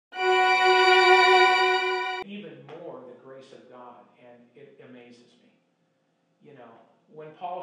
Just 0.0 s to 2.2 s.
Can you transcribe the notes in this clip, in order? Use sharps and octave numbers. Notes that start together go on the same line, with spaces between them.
F#4 B5 F#6 A#6 D7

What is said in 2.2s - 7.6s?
even more the grace of God, and it amazes me. You know, when Paul